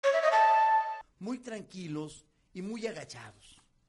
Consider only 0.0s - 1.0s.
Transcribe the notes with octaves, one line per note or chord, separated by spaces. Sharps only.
C#5
E5
D#5
A5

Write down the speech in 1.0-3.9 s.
muy tranquilos y muy agachados.